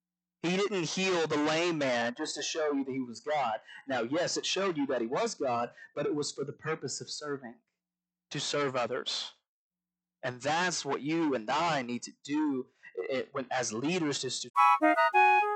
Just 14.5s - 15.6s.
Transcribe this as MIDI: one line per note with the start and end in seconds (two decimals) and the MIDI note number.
14.55 14.73 80
14.55 14.73 83
14.55 14.73 85
14.55 14.73 88
14.81 14.94 63
14.81 14.94 77
14.96 15.07 76
14.96 15.07 82
14.96 15.07 87
14.96 15.07 90
15.12 15.38 66
15.12 15.38 80
15.41 15.53 68